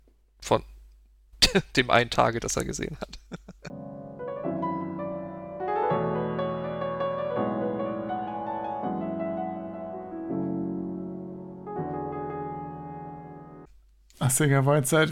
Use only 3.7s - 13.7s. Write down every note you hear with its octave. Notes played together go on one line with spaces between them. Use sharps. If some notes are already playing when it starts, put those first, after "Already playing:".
Already playing: G#1 F#2 C#3 G#3 B3 C#5 D5
B4
C#5
D5
G#1 F#2 E3 E5
B5
B5
D5
F#4
G#4
A4
B4
E2 B2 A3 C#5
B4
C#5
D5
C#5
C#5
D5
B4
B1 A2 G#3 B3 C#5
B4
C#5
D5
F#5
G#5
A5
G#5
F#2 E3 G#3 B3 F#5
E5
E5
F#5
E5
E5
F#4
E4
F#1 F#2 C#3 F#3 A3 E4
G#4
E1 E2 D3 F#4
G#4
G#4
G#4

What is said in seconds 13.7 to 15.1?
Asiga Whiteside